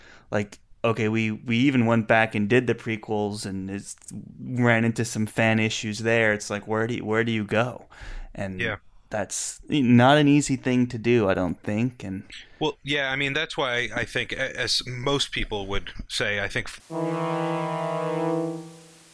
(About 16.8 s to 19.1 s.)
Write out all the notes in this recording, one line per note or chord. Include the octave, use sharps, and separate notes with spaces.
D#3 E3